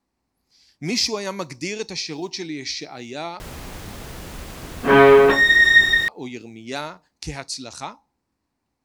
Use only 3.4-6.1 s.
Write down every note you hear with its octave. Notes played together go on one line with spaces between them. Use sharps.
C#3
A#6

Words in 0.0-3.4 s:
מישהו היה מגדיר את השירות של ישעיה